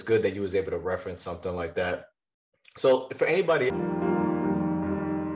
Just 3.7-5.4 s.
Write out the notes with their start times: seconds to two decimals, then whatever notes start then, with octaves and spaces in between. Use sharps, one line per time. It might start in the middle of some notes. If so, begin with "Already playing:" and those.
Already playing: F2 D#3 G3 A#3 F4
4.01 F2 D#3 G3 A#3 F4
4.42 F2 D#3 G3
4.82 F2 D#3 G3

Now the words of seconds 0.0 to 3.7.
good that you was able to reference something like that so for anybody